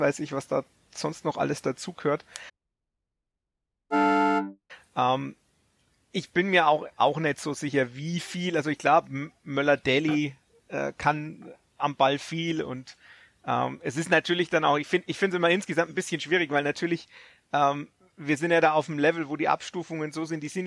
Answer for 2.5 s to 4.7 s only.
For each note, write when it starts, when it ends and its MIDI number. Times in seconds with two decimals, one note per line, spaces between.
3.92 4.47 55
3.92 4.47 62
3.92 4.38 69
3.92 4.38 77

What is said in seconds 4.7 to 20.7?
Ähm, ich bin mir auch, auch nicht so sicher, wie viel, also ich glaube, Möller-Daly äh, kann am Ball viel und ähm, es ist natürlich dann auch, ich finde ich es immer insgesamt ein bisschen schwierig, weil natürlich ähm, wir sind ja da auf dem Level, wo die Abstufungen so sind, die sind